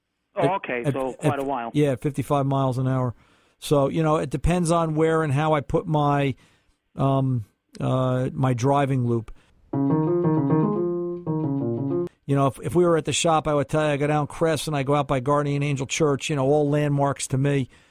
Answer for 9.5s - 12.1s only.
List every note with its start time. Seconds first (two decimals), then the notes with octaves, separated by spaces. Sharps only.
9.73 C#3
9.90 D#3
10.07 F3
10.24 D#3
10.37 C#3
10.50 D#3
10.63 G#3
10.75 F3
11.27 D#3
11.43 C#3
11.61 A#2
11.77 C#3
11.90 F3